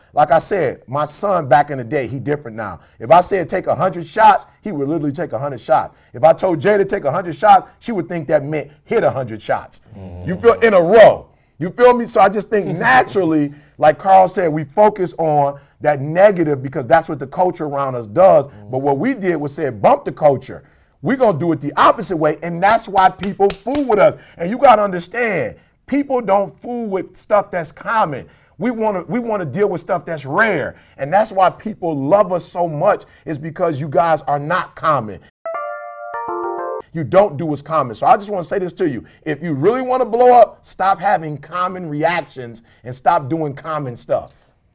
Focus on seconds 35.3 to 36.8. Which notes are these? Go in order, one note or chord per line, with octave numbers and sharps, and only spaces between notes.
E5
D5 F5
A#4 D5
F4 A4
G4 A#4
A4 C5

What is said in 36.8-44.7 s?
You don't do what's common. So I just want to say this to you: if you really want to blow up, stop having common reactions and stop doing common stuff.